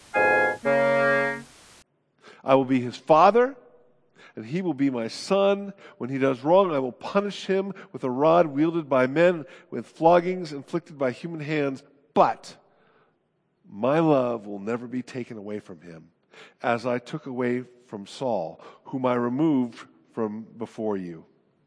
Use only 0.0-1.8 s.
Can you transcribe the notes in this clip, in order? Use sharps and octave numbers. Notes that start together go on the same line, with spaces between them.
F2 G#2 B2 F5 G#5
C#3 A#3